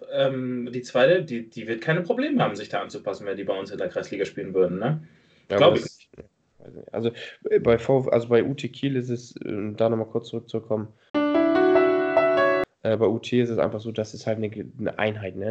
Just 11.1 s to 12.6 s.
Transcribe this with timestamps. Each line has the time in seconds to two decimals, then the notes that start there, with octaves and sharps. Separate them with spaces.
11.14 D4
11.34 E4
11.55 F#4
11.75 E5
12.17 E5
12.37 C#5